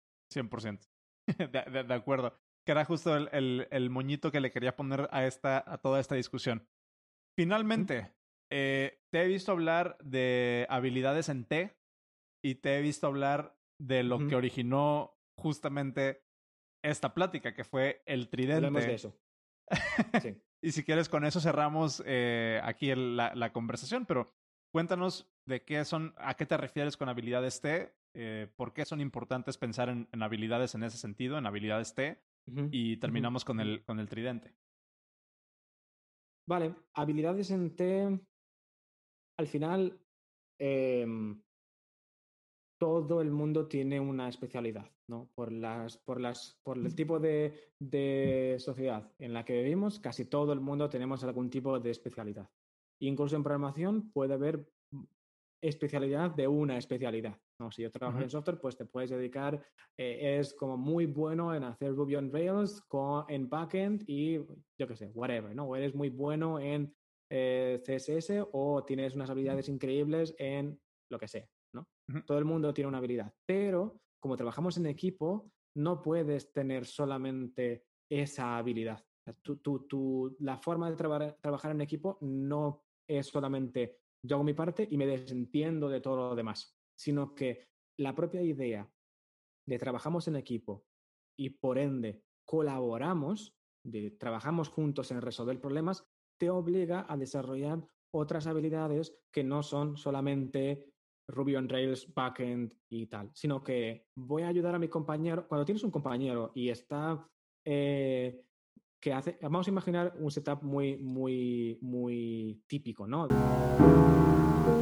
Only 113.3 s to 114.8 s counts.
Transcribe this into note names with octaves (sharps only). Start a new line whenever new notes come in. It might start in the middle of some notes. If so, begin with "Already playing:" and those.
Already playing: C#2 B2 G#3
D#2 C#3 E3
A#3